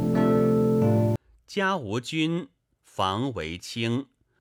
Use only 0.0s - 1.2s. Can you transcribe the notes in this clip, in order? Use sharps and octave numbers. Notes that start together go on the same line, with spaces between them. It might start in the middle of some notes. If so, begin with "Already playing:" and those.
Already playing: C3 F3 A3 D4 A4
C3 F3 A3 D4 A4
A2 G3 D4 F4